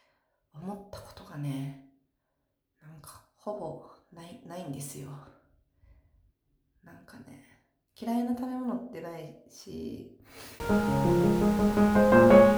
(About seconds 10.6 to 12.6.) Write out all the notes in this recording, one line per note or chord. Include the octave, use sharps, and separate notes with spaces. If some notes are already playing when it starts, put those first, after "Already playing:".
Already playing: A#4
G#3
C#3
F3
G#3
G#3
G#3
G#3
G#3 C5
A#2 C5
G#3 C#5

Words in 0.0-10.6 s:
思ったことがね、なんかほぼない、ないんですよ。なんかね、嫌いな食べ物ってないし、